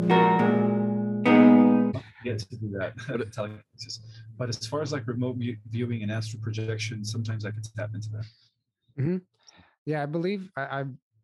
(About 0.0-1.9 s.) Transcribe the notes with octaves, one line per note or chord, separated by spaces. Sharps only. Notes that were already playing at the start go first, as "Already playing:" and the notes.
Already playing: A#2 F3 G#3
F#4 A#4
A#2 G#3
A#2 G#3 B3 D#4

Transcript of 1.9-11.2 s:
Get to do that. telekinesis. But as far as like remote viewing and astral projection, sometimes I can tap into that. Mm-hmm. Yeah, I believe I, I've